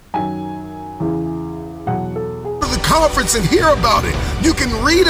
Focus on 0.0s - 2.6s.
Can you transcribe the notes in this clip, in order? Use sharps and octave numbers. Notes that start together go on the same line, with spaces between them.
F#2 D#3 F#3 G#5
E2 C#3 E3
E2 B2 F#3 F#5
A4
G#4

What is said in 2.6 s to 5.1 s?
to the conference and hear about it. You can read